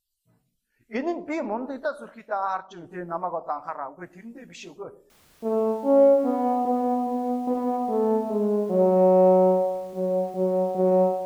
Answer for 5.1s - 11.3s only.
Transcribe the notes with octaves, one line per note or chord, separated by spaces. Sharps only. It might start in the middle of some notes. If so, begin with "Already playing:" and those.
A3
C#4
B3
B3
B3
B3
A3
G#3
F#3
F#3
F#3
F#3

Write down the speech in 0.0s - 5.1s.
Энэ нь би мундагдаа сүрхийдээ харж байна тийм намайг одоо анхаараа. Үгүй тэрэндээ биш үгүй.